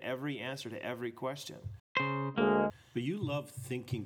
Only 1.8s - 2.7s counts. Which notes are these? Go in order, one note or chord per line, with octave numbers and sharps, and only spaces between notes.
C#3 C5
D2 G#3 A#3